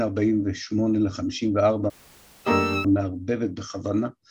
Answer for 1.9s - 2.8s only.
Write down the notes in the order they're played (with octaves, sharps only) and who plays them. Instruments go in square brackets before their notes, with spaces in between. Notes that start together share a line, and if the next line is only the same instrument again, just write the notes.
[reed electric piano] F#2 D4 G4 [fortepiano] A3 A#3 D#5 [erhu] E6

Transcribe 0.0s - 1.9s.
48 ל-54